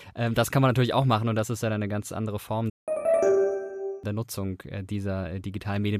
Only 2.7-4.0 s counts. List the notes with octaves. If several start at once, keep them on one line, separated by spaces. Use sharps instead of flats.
D#5
D5
E5
D5
G4